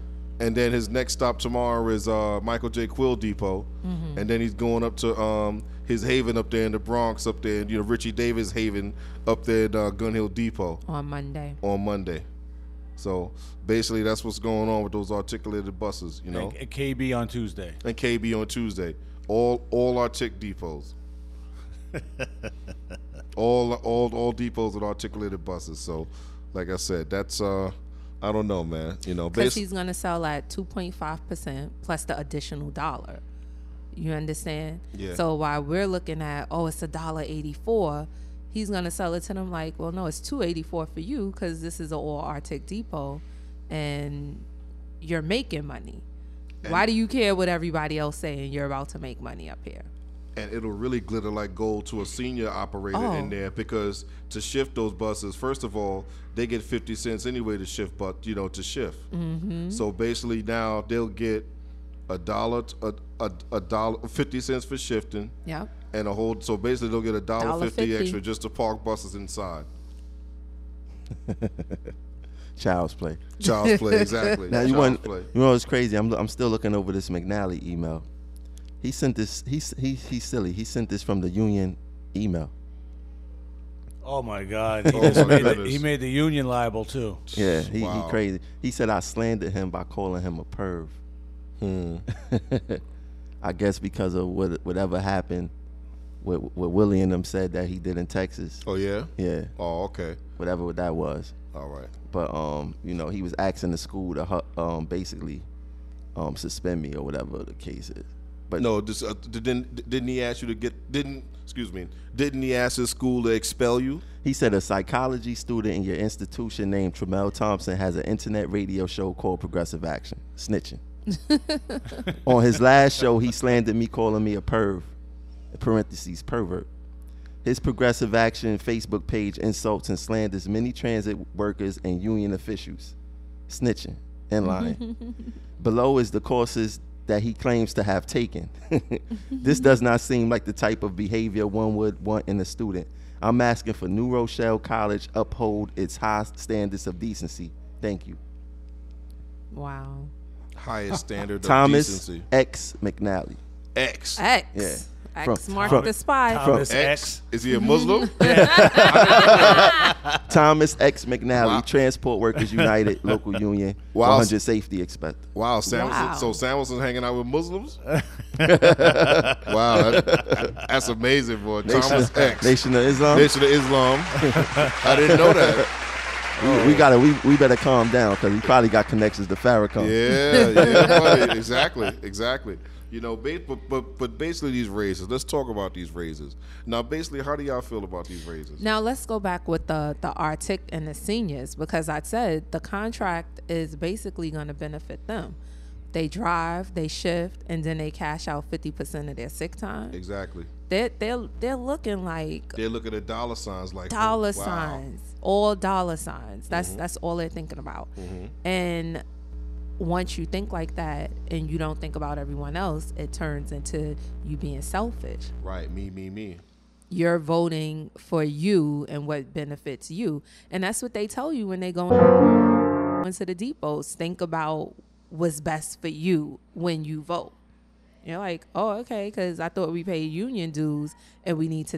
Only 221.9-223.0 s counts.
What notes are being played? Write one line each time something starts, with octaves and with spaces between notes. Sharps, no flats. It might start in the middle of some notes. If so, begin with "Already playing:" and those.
Already playing: F#2 B3
F3
D3 A#3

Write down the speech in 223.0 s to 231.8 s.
into the depots. Think about what's best for you when you vote. You're like, oh, okay, because I thought we pay union dues and we need to